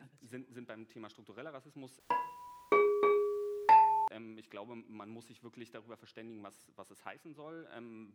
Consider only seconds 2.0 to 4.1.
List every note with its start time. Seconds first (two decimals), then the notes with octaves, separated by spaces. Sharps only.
2.10 B5
2.72 G#4
3.03 G#4
3.69 A5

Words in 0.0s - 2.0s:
sind, sind, beim Thema struktureller Rassismus.